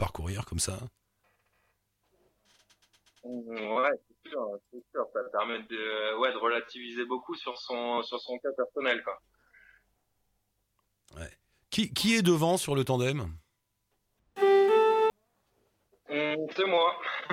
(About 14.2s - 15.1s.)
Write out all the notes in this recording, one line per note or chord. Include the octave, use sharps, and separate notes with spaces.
G4
A4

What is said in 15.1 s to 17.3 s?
Hum, c'est moi.